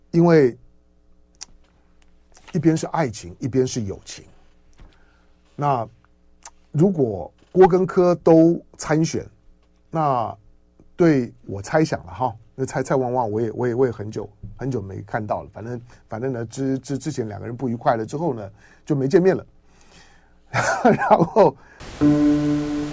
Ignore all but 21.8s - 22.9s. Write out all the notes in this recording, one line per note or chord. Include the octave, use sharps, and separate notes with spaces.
D3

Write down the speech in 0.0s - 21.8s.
因为一边是爱情，一边是友情。那如果郭跟柯都参选，那对我猜想了哈。那蔡蔡旺旺，我也我也我也很久很久没看到了。反正反正呢，之之之前两个人不愉快了之后呢，就没见面了。然后